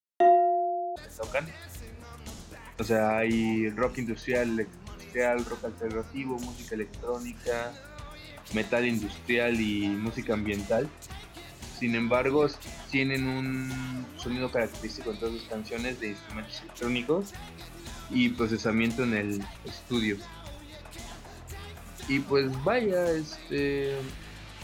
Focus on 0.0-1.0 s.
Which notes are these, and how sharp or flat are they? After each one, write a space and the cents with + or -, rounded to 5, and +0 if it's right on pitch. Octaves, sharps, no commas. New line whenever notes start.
F#4 -40 F5 -10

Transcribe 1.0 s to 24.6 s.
tocan. O sea, hay rock industrial, industrial, rock alternativo, música electrónica, metal industrial y música ambiental. Sin embargo, tienen un sonido característico en todas sus canciones de instrumentos electrónicos y procesamiento en el estudio. Y pues vaya, este